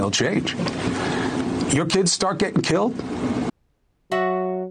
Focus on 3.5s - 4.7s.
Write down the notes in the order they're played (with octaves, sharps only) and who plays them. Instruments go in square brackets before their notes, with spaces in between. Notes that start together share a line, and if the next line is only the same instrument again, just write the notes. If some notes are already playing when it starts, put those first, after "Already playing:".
[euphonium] F#3 [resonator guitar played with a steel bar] F#4 E5 F#5